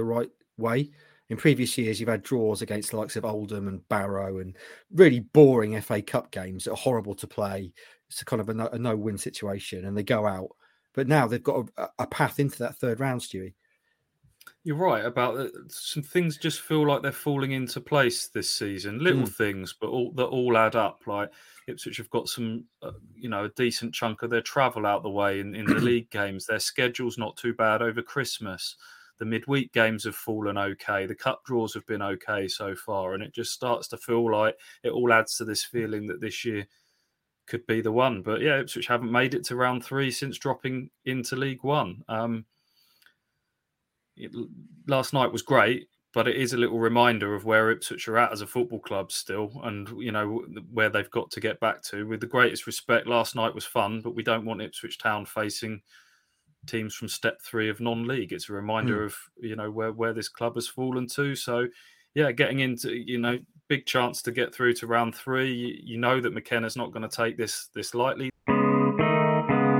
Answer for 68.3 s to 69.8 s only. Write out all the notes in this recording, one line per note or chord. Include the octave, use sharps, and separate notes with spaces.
C#3 G#3 B3
D#3 A3 D#4
C#3 G#3 B3